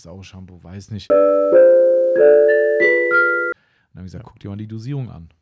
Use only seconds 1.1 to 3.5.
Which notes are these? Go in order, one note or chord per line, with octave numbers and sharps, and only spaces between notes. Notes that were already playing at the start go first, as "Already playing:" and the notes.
Already playing: D4 G#4 B4 D5 E6
F4 G#4 C5
F4 A4 D5 G#6
A6
F4 G#4 B4 B6
F6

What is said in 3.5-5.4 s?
Und dann habe ich gesagt, Ja. guck dir mal die Dosierung an.